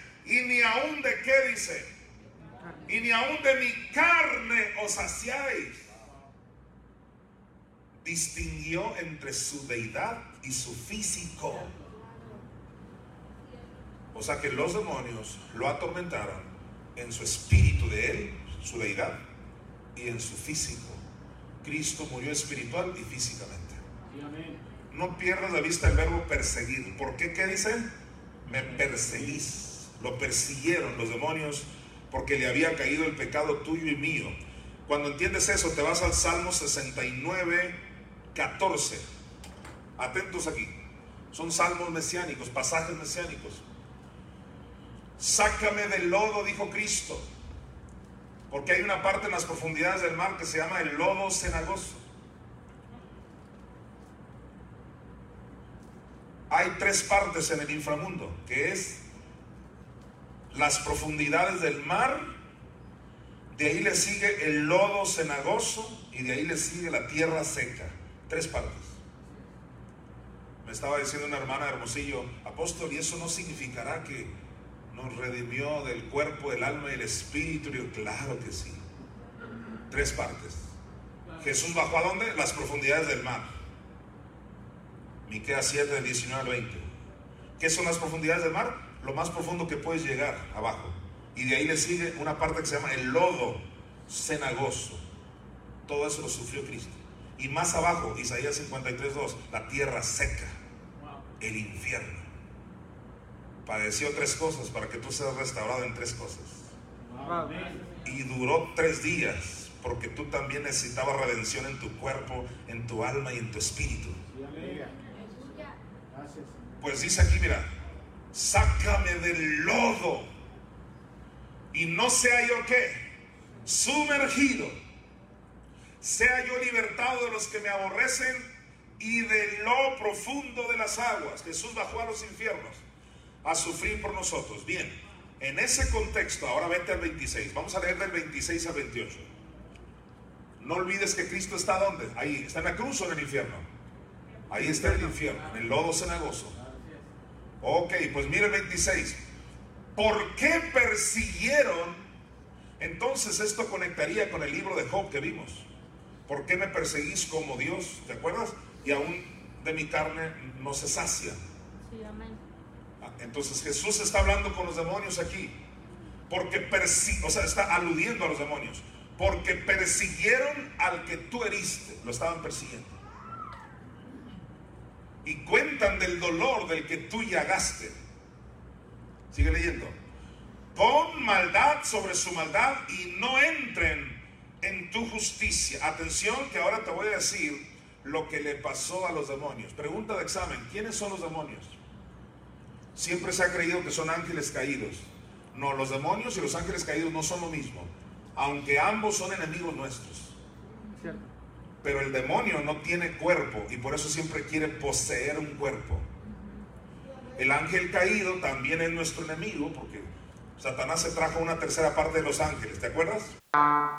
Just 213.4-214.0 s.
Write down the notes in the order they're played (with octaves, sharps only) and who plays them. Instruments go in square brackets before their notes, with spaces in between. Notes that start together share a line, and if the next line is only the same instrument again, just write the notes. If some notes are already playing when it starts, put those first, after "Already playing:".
[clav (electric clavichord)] D3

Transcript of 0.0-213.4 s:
Y ni aún de qué dice. Y ni aún de mi carne os saciáis. Distinguió entre su deidad y su físico. O sea que los demonios lo atormentaron en su espíritu de él, su deidad, y en su físico. Cristo murió espiritual y físicamente. No pierdas la vista el verbo perseguir. ¿Por qué? ¿Qué dice? Me perseguís. Lo persiguieron los demonios porque le había caído el pecado tuyo y mío. Cuando entiendes eso, te vas al Salmo 69, 14. Atentos aquí. Son salmos mesiánicos, pasajes mesiánicos. Sácame del lodo, dijo Cristo. Porque hay una parte en las profundidades del mar que se llama el lodo cenagoso. hay tres partes en el inframundo, que es las profundidades del mar, de ahí le sigue el lodo cenagoso y de ahí le sigue la tierra seca. Tres partes. ¿Me estaba diciendo una hermana Hermosillo, apóstol, y eso no significará que nos redimió del cuerpo, del alma y el espíritu. Yo, claro que sí. Tres partes. Jesús bajó a dónde? Las profundidades del mar. Miqueas 7, 19 al 20. ¿Qué son las profundidades del mar? Lo más profundo que puedes llegar abajo. Y de ahí le sigue una parte que se llama el lodo cenagoso. Todo eso lo sufrió Cristo. Y más abajo, Isaías 53, 2, la tierra seca, el infierno. Padeció tres cosas para que tú seas restaurado en tres cosas. Y duró tres días porque tú también necesitabas redención en tu cuerpo, en tu alma y en tu espíritu. Pues dice aquí, mira, sácame del lodo y no sea yo qué, sumergido, sea yo libertado de los que me aborrecen y de lo profundo de las aguas. Jesús bajó a los infiernos a sufrir por nosotros. Bien, en ese contexto, ahora vete al 26, vamos a leer del 26 al 28. No olvides que Cristo está donde? Ahí, está en la cruz o en el infierno. Ahí está el infierno, en el lodo cenagoso. Ok, pues mire el 26. ¿Por qué persiguieron? Entonces esto conectaría con el libro de Job que vimos. ¿Por qué me perseguís como Dios? ¿Te acuerdas? Y aún de mi carne no se sacia. Sí, amén. Ah, entonces Jesús está hablando con los demonios aquí. Porque persi o sea, está aludiendo a los demonios. Porque persiguieron al que tú heriste. Lo estaban persiguiendo y cuentan del dolor del que tú llagaste. Sigue leyendo. Pon maldad sobre su maldad y no entren en tu justicia. Atención que ahora te voy a decir lo que le pasó a los demonios. Pregunta de examen, ¿quiénes son los demonios? Siempre se ha creído que son ángeles caídos. No, los demonios y los ángeles caídos no son lo mismo, aunque ambos son enemigos nuestros. Cierto. Pero el demonio no tiene cuerpo y por eso siempre quiere poseer un cuerpo. El ángel caído también es nuestro enemigo porque Satanás se trajo una tercera parte de los ángeles, ¿te acuerdas?